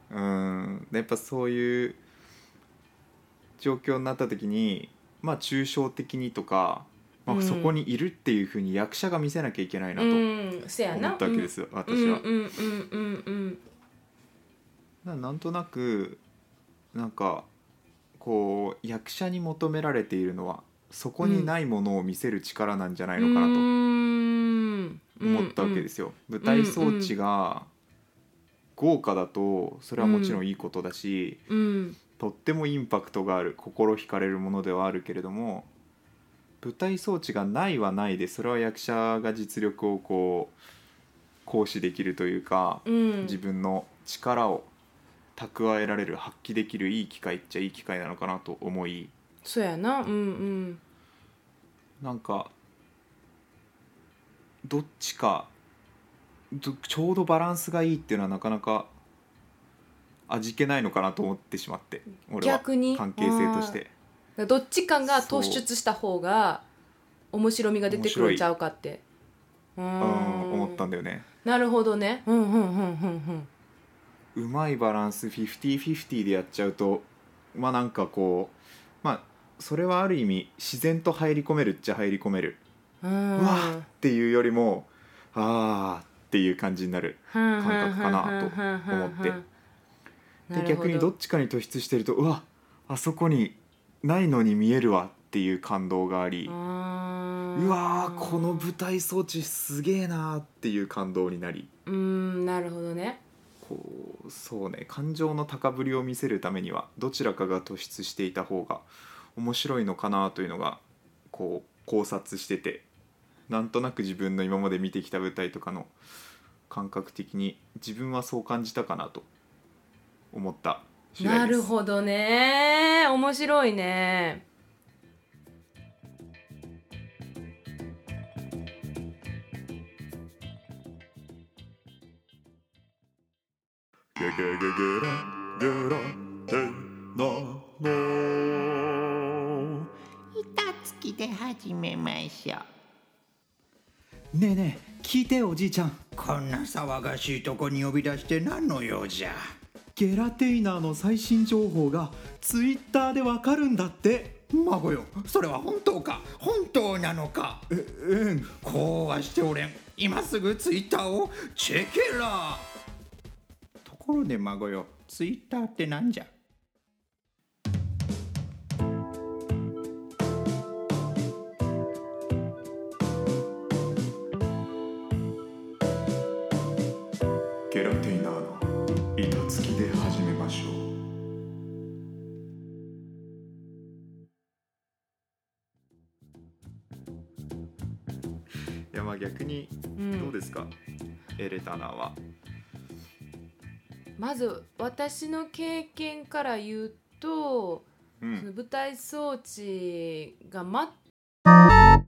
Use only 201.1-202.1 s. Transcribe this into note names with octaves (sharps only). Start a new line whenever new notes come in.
F3 D#4 D5 D#5
F#1 A4 A5 A#5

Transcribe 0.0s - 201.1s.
うん。やっぱそういう状況になった時にまあ抽象的にとか、まあ、うんそこにいるっていうふうに役者が見せなきゃいけないなうと思ったわけですよ、うん。私は。うんうんうんうんななんとなくなんかこう役者に求められているのはそこにないものを見せる力なんじゃないのかなとな思ったわけですすよ。舞台装置が豪華だとそれはもちろんいいことだし、うん。とってもインパクトがある心惹かれるものではあるけれども舞台装置がないはないでそれは役者が実力をこう行使できるというか、うん。自分の力を蓄えられる発揮できるいい機会っちゃいい機会なのかなと思い。そうやな。うん。うんなんかどっちかどちょうどバランスがいいっていうのはなかなか味気ないのかなと思ってしまって俺は。関係性としてどっちかが突出した方が面白みが出てくるんちゃうかって。ううん。ん思ったんだよね。なるほどね。うんうんうんうんうん。うまいバランス50-50でやっちゃうと まあなんかこうまあそれはある意味自然と入り込めるっちゃ入り込める。ううんわーっていうよりもあーっていう感じになる感覚かなと思って。で逆にどっちかに突出してるとうわあそこにないのに見えるわっていう感動がありううわーこの舞台装置すげえなーっていう感動になり。うんなるほどね。こうそうね感情の高ぶりを見せるためにはどちらかが突出していた方が面白いのかなというのがこう考察しててなんとなく自分の今まで見てきた舞台とかの感覚的に自分はそう感じたかなと思ったなるほどね。面白いね。ゲゲゲゲラゲラテナノ板付きで始めましょうねえねえ聞いてよおじいちゃんこんな騒がしいとこに呼び出して何の用じゃゲラテイナーの最新情報がツイッターでわかるんだって。孫よそれは本当か？本当なのか？えうん。こうはしておれん。今すぐツイッターをチェケラところで孫よツイッターってなんじゃ？逆にうん。どうですか、エレタナは。まず私の経験から言うと、うん。その舞台装置が